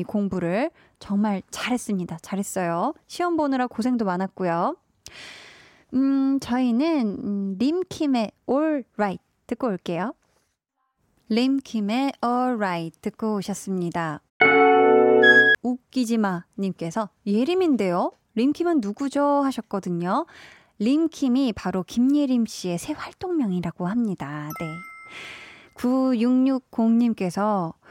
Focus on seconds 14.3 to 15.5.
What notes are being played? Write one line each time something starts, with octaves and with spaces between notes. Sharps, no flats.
C#4 F#4 A4 F#5
B2
G#6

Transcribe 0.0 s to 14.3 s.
이 공부를. 정말 잘했습니다. 잘했어요. 시험 보느라 고생도 많았고요. 음, 저희는, 음, 림킴의 All Right 듣고 올게요. 림킴의 Alright 듣고 오셨습니다.